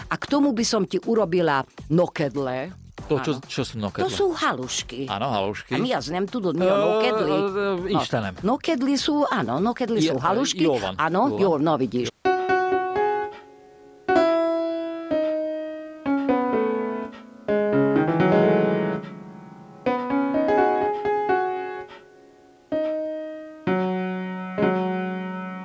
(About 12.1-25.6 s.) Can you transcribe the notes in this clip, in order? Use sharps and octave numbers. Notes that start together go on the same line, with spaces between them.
F#4
F#4
F#4
G#4
F#4
E4
D#4
C#4
B3
A3
G#3
C#3
D#3
E3
F#3
G#3
A3
B3
C#4
D#4
G#4
F#4
G#4
G#4
F#4
D#4
F#3
G#3
F#3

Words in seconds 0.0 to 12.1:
A k tomu by som ti urobila nokedle. To, čo, čo sú To nokedle? sú halušky. Áno, halušky. A my ja znam tu do mio nokedli. E, e, Istenem. No, nokedli sú, áno, nokedli sú halušky. Jovan. Áno, Jovan. jo, no vidíš.